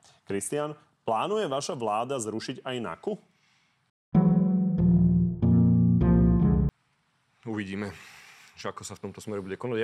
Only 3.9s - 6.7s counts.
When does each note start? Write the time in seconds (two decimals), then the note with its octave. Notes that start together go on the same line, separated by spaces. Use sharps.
4.14 E3 F#3 G#3
4.78 D#1 F3
5.42 F2 A#2
6.01 C2 A#2 F3
6.39 C2 F2 D3 G#3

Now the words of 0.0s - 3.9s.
Kristian, plánuje vaša vláda zrušiť aj NAKU?